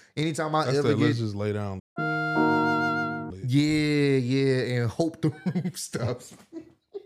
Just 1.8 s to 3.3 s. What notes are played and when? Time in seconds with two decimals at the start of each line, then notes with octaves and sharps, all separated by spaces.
1.98 D#3 F5
2.35 A#3 D#4 F#4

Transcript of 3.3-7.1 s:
Lit. yeah, yeah, and hope the room stops.